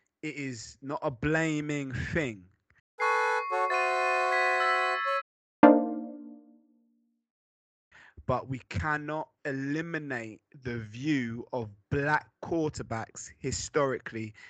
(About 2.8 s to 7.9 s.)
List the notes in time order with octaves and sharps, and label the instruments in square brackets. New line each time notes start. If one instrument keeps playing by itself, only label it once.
[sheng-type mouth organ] A4 B4 G#5 [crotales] C#6 C7
[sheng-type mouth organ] F#4 A4 C#5
[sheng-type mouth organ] F#4 C5 E5 [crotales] A6 D#7
[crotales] G#6 B6
E6 A6 B6
[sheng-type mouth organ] C#5
[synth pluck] A#3 D4 D#4 C5 D5 F5